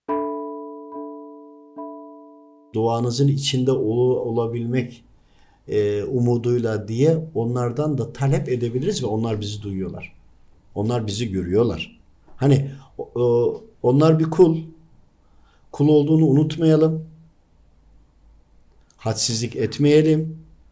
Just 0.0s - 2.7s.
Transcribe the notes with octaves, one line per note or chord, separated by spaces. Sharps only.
D4 A4 E5 B5
D4 A4 E5 B5
D4 A4 E5 B5